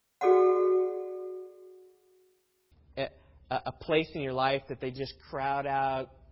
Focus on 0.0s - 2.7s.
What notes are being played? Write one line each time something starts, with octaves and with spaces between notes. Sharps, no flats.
F#4 G#4 A4 D5 D#5 F#5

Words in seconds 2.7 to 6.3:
a, a place in your life that they just crowd out